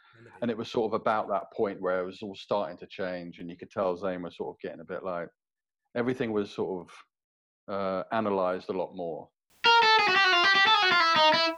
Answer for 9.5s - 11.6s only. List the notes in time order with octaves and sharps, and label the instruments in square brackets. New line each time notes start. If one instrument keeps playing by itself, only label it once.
[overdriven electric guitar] A#4
A4
G#4
F#4
G4
F#4
F4
G4
G4
A4
G#4
F#4
F4
E4
D#4
E4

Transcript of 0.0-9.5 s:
Remedy. And it was sort of about that point where it was all starting to change, and you could tell Zane was sort of getting a bit like everything was sort of uh, analyzed a lot more.